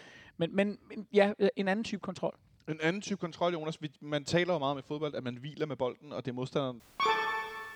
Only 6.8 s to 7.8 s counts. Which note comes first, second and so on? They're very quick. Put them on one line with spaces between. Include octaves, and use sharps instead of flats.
C#6 D6 A4 A5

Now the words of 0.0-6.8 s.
men, men ja, en anden type kontrol. En anden type kontrol, Jonas. Man taler jo meget med fodbold, at man hviler med bolden, og det er modstanderen,